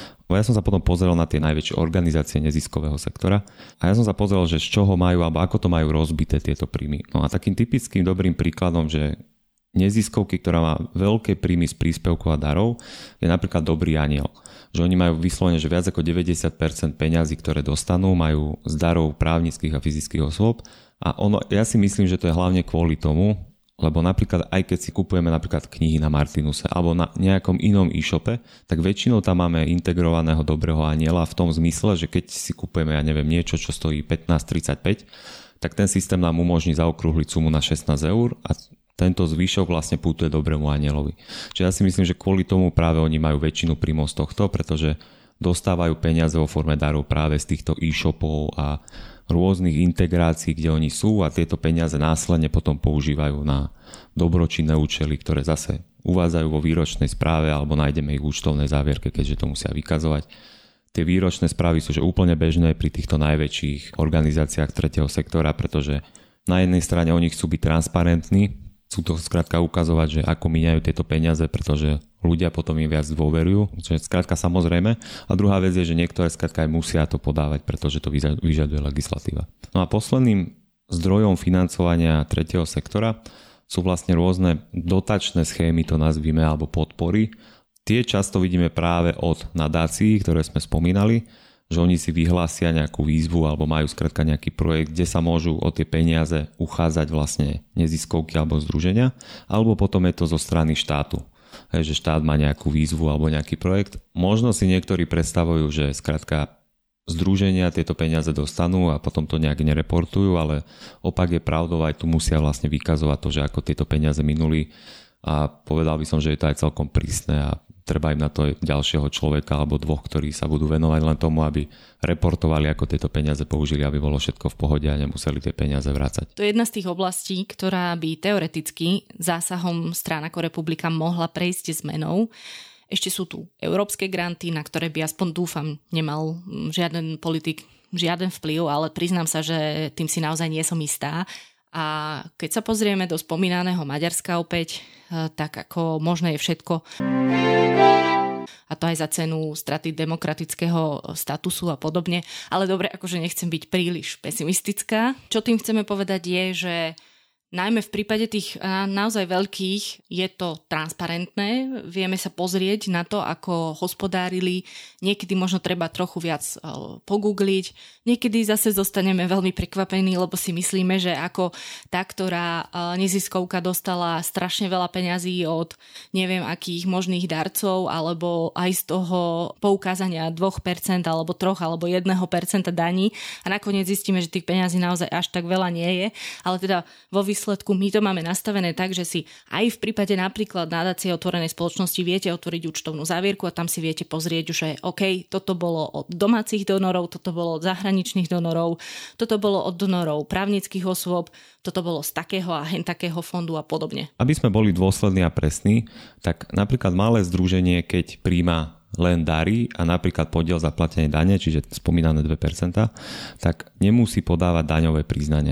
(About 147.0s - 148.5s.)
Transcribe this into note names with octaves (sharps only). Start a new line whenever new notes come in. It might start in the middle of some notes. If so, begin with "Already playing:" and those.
Already playing: C3 G3 C4
F4 A4
E4 G4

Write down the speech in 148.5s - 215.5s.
a to aj za cenu straty demokratického statusu a podobne. Ale dobre, akože nechcem byť príliš pesimistická. Čo tým chceme povedať je, že Najmä v prípade tých naozaj veľkých je to transparentné, vieme sa pozrieť na to, ako hospodárili, niekedy možno treba trochu viac e, pogoogliť, niekedy zase zostaneme veľmi prekvapení, lebo si myslíme, že ako tá, ktorá e, neziskovka dostala strašne veľa peňazí od neviem akých možných darcov, alebo aj z toho poukázania 2% alebo 3 alebo 1% daní. A nakoniec zistíme, že tých peňazí naozaj až tak veľa nie je, ale teda vo výsledku výsledku my to máme nastavené tak, že si aj v prípade napríklad nadácie otvorenej spoločnosti viete otvoriť účtovnú závierku a tam si viete pozrieť, že OK, toto bolo od domácich donorov, toto bolo od zahraničných donorov, toto bolo od donorov právnických osôb, toto bolo z takého a hen takého fondu a podobne. Aby sme boli dôslední a presní, tak napríklad malé združenie, keď príjma len darí a napríklad podiel zaplatenie dane, čiže spomínané 2%, tak nemusí podávať daňové priznanie.